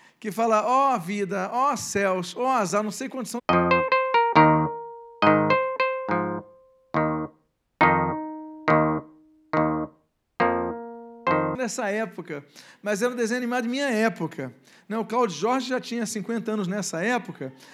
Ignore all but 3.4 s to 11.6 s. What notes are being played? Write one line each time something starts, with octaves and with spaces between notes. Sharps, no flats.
F2 F3 D#5
C5
C5
A#4
D#2 D#3 A#4
G#2 D#3 D#5
C5
C5
G#2 F3
D#2 D#3
F2 D#3 D#4
D#2 D#3
D#2 D#3
F2 F3 A#3
F2 D#3 C5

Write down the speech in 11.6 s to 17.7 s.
dessa época, mas era um desenho animado de minha época. Né? O Cláudio Jorge já tinha 50 anos nessa época,